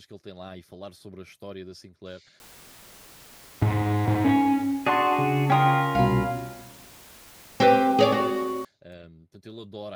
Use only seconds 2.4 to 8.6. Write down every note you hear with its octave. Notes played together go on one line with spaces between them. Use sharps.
G#2
G#2
C#4
D4 F#4 G#4 D5 F#5 A5 C6
C#3
C#4 F4 A#4 G5 D#6
C2 B2 F5 B5
C4 G4 B4
G#4 C#5 D5
F#4